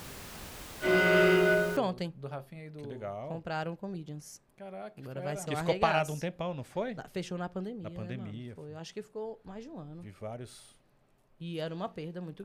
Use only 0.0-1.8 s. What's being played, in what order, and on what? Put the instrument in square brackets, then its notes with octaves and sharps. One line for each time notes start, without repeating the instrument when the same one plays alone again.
[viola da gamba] F3 F#3 G#4 [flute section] F#4 D#5 F#6